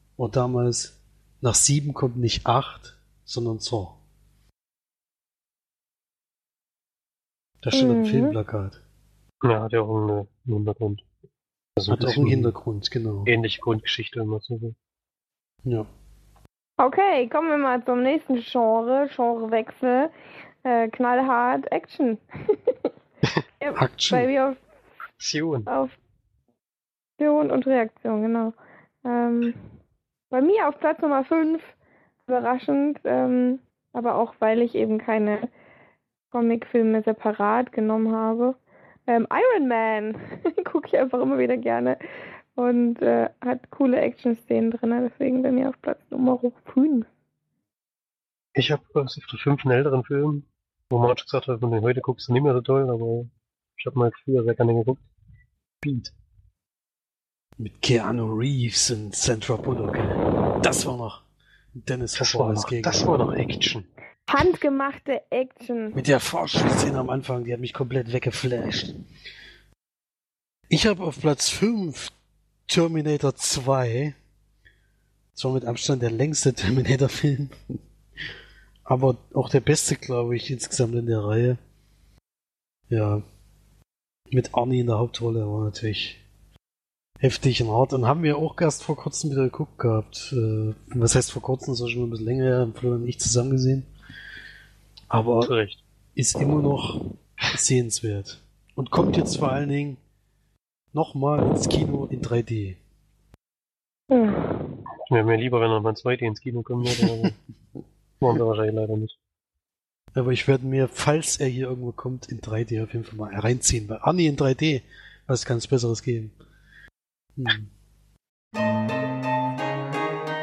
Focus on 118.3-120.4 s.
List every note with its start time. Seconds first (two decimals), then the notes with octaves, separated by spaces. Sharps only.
118.54 A2 A4 D#5 A5 C6
118.88 C3 A4 D#5 A5 C6
119.23 A4 D#5 A5 C6
119.57 C#3 D#4 G#4 C#5
119.92 D#3 D#4 G#4 C#5
120.27 D#4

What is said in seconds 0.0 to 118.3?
war damals nach 7 kommt nicht 8, sondern Saw. Da steht Mhm. ein Filmplakat. Ja, hat ja auch einen, einen Hintergrund. Also Hat auch einen Hintergrund, genau. Ähnliche Grundgeschichte, man so. Ja. Okay, kommen wir mal zum nächsten Genre, Genrewechsel. Äh, knallhart Action. ja, Action. bei mir auf Aktion. auf Aktion und Reaktion, genau. Ähm, bei mir auf Platz Nummer 5, überraschend, ähm, aber auch weil ich eben keine Comicfilme separat genommen habe. Ähm, Iron Man gucke ich einfach immer wieder gerne und äh, hat coole Action-Szenen drin, deswegen bei mir auf Platz Nummer 5. Ich habe auf der 5 einen älteren Film, wo man schon gesagt hat, wenn du den heute guckst, ist nicht mehr so toll, aber ich habe mal früher sehr gerne geguckt. Beat. Mit Keanu Reeves und Sandra Bullock. Das war noch Dennis Das war noch, Gegner. das war noch Action. Handgemachte Action. Mit der Forschungsszene am Anfang, die hat mich komplett weggeflasht. Ich habe auf Platz 5 Terminator 2. Zwar mit Abstand der längste Terminator-Film. Aber auch der beste, glaube ich, insgesamt in der Reihe. Ja. Mit Arnie in der Hauptrolle war natürlich heftig und hart. Und haben wir auch erst vor kurzem wieder geguckt gehabt. Äh, was heißt vor kurzem? Das war schon ein bisschen länger her. Haben Florian und ich zusammen gesehen. Aber Recht. ist immer noch sehenswert. Und kommt jetzt vor allen Dingen nochmal ins Kino in 3D. Hm. Wäre mir lieber, wenn er mal ein zweite ins Kino kommen würde, aber machen wir wahrscheinlich leider nicht. Aber ich werde mir, falls er hier irgendwo kommt, in 3D auf jeden Fall mal reinziehen. Bei Arnie in 3D, was kann es Besseres geben? Hm.